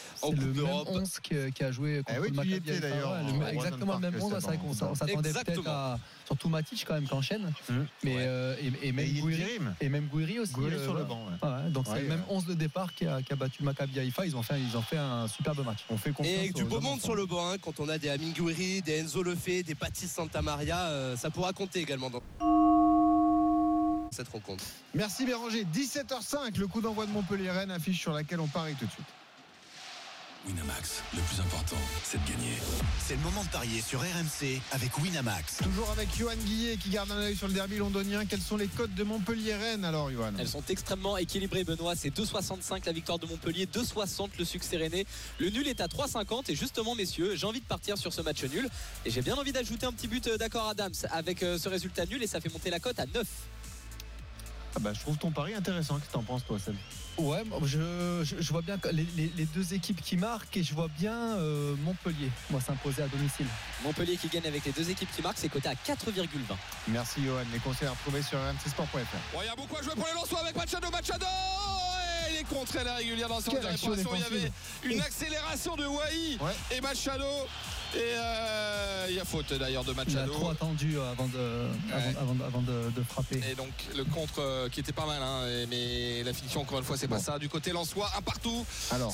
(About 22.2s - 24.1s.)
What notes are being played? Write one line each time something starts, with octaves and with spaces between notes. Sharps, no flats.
D#4 F5 C#6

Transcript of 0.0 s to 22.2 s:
en C'est le Coupe même d'Europe. 11 qui, qui a joué contre Eh oui, le Maccabi d'ailleurs, exactement le même Park, 11. C'est vrai qu'on s'attendait peut-être Exactement. à surtout Matic quand même qui enchaîne. Hum. Mais Ouais. euh, et, et même Et Gouiri, et même Gouiri aussi. Gouiri euh, sur le banc. ouais. Ouais, donc Ouais, c'est le même 11 de départ qui a, qui a battu Maccabi Haïfa. Ils ont fait, ils ont fait un superbe match. On fait confiance Et avec du beau monde sur le banc, hein, quand on a des Amin Gouiri, des Enzo Lefebvre, des Patis Santamaria, euh, ça pourra compter également dans